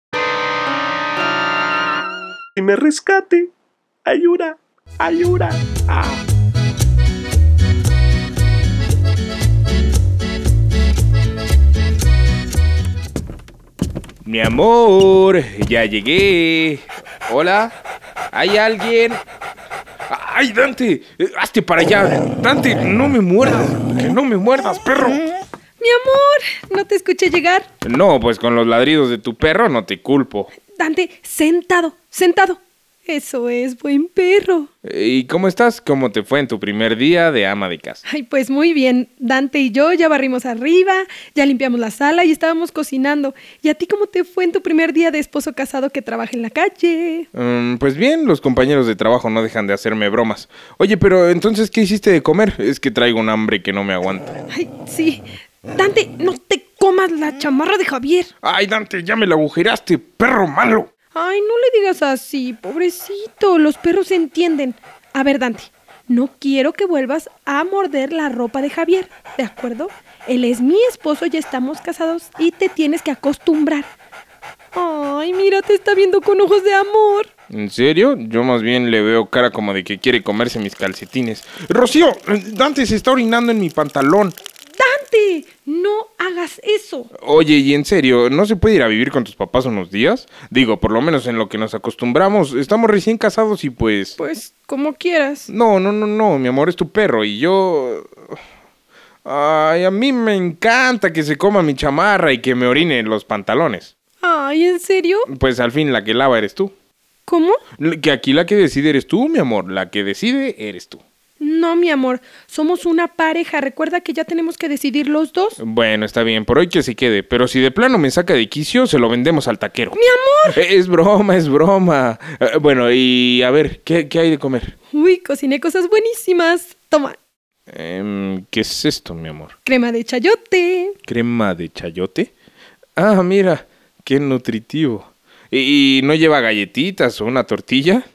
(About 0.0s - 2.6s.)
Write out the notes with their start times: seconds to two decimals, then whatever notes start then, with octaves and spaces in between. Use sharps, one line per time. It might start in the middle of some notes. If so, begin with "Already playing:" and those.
0.14 D4 D#4 B4 C5
0.67 C#4
1.17 F#3 E4 F6